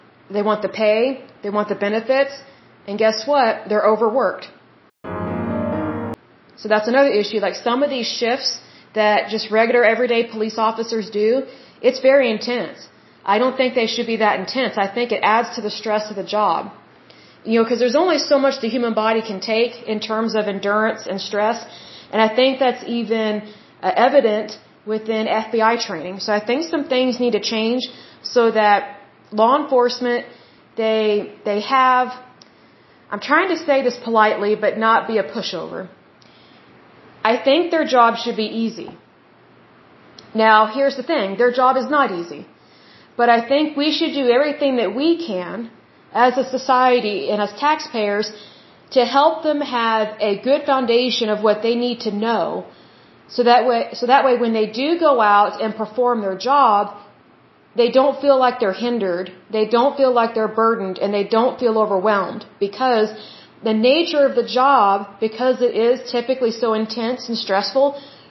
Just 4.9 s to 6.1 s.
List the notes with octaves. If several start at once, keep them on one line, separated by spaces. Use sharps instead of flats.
G#1 F#2 F3 G#3 G#4
A#3 A#4
D#5
D4 D5
G#1 G#2 D#3 A#3 A#4
A#4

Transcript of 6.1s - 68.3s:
So that's another issue. Like some of these shifts that just regular everyday police officers do, it's very intense. I don't think they should be that intense. I think it adds to the stress of the job. You know, because there's only so much the human body can take in terms of endurance and stress. And I think that's even uh, evident within FBI training. So I think some things need to change so that law enforcement, they, they have, I'm trying to say this politely, but not be a pushover. I think their job should be easy. Now, here's the thing their job is not easy. But I think we should do everything that we can as a society and as taxpayers to help them have a good foundation of what they need to know so that way so that way when they do go out and perform their job they don't feel like they're hindered they don't feel like they're burdened and they don't feel overwhelmed because the nature of the job because it is typically so intense and stressful